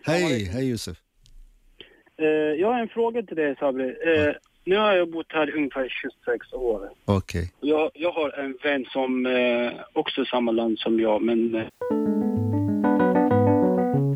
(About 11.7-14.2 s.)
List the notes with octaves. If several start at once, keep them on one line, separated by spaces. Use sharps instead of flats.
B4
A3 D4 A4
G#3
B3
G#2
D4
G#3
B3 D4 B4
F#3 B3 B4
B3 D4 D5
G#2 B3 B4
D4
F#3
B3
C#3